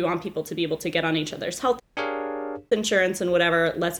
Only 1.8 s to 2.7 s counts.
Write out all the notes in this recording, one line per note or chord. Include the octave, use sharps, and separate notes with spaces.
D4 G4 G#4 A#4 C#5 F5